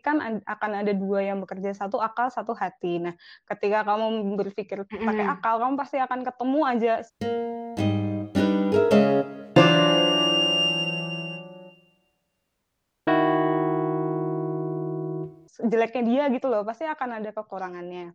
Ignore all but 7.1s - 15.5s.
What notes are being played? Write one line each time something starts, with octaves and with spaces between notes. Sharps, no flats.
A#3
G#2 G3 D#5
G3 D4 D#4 G4 B4
G#4 A#4 E5
C#3 G#3 C#4 C#5 D#5 E5
E3 F#3 D4 F4 C5 F7
D#3 E4 F#4